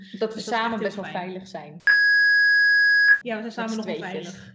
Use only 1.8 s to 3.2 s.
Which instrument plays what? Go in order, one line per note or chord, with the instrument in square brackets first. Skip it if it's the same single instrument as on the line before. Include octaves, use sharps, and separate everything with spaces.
[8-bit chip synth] G#6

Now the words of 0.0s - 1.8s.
Dat we Dus samen best wel fijn. veilig zijn.